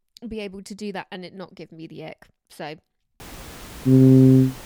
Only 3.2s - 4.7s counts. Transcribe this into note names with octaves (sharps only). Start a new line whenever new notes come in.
C3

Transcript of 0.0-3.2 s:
be able to do that and it not give me the ick. So